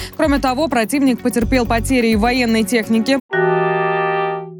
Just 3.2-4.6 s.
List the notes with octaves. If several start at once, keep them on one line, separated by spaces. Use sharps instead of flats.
E3 A#3 F#4 G4 D#5 A5 A#6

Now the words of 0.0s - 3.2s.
Кроме того, противник потерпел потери в военной технике.